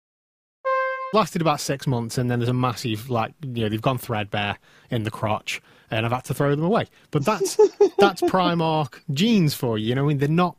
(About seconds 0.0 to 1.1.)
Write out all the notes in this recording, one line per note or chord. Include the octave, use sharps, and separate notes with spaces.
C5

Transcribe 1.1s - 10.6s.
lasted about six months, and then there's a massive like you know they've gone threadbare in the crotch, and I've had to throw them away. But that's that's Primark jeans for you. You know, I mean they're not